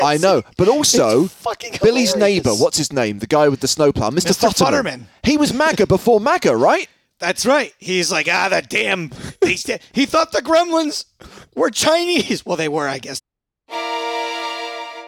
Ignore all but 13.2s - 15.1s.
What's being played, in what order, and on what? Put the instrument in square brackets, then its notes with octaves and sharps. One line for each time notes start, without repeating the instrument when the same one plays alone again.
[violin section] E4 A#4 D5 F5 A#5 D6